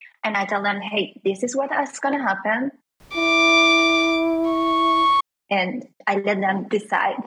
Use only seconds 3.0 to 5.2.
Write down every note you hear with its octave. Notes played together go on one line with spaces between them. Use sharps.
E4 D6
C#6